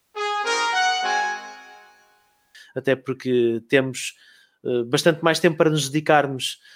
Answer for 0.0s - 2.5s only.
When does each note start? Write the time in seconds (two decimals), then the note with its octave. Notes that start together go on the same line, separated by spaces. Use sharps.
0.16 G#4
0.44 C4 D#4 F#4 A#4
0.73 F#5
1.02 G#3 C4 F#4 G#5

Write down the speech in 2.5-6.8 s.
até porque temos uh, bastante mais tempo para nos dedicarmos